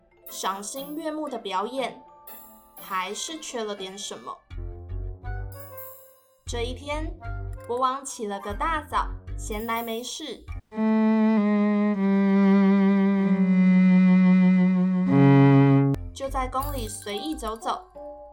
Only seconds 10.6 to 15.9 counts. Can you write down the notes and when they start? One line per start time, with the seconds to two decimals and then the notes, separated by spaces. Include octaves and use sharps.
10.75 A3
11.37 G#3
11.99 G3
13.23 F#3
15.09 C#3